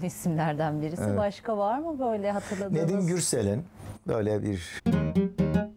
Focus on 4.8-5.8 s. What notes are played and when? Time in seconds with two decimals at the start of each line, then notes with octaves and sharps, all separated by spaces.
4.86 A#3
4.91 D#2 D#3 G#3
5.15 G3
5.38 D#2 D#3 G3
5.54 G#3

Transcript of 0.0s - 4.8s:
isimlerden birisi. Evet. Başka var mı böyle hatırladığınız? Nedim Gürsel'in böyle bir